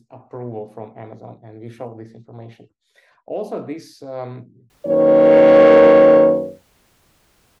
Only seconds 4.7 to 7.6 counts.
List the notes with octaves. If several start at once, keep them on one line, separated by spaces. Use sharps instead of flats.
F#2 D#3 A#3 B4 C#5